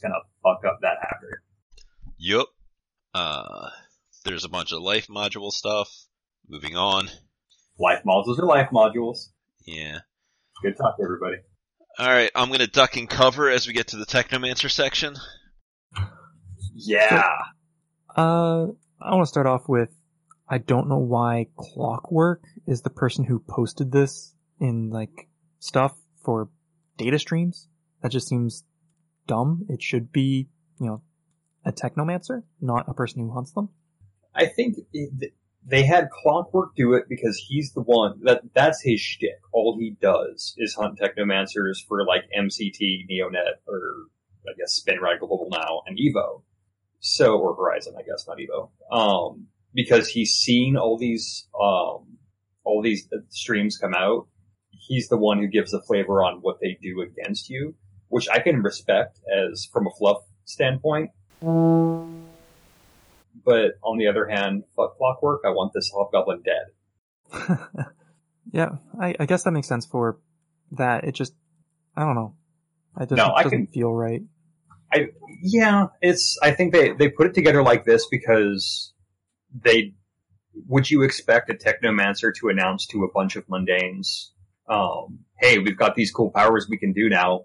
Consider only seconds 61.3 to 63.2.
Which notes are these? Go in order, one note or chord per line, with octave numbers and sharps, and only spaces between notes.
E3